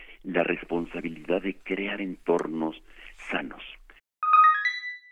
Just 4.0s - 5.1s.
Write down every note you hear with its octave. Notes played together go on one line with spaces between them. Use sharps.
D#6
D#6
A#6
G#6
B6